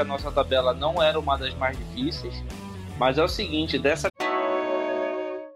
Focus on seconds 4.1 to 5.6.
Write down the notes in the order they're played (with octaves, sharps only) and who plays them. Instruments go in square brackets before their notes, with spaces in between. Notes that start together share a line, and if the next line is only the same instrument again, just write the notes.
[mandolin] A3 B3 E4 [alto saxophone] D#4 [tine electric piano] F#4 [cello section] C#5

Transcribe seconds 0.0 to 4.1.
nossa tabela não era uma das mais difíceis. Mas é o seguinte, dessa